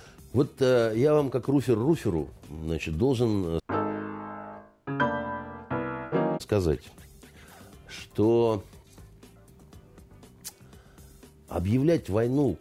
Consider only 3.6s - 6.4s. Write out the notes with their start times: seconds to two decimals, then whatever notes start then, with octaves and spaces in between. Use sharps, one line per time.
3.69 G#1 G#3 D#4 A4
4.87 C#3
5.00 F1 A#3 D4 B5 G6
5.70 C2 B3
6.12 D#3 E3 F#3 A#3 C#4 D#4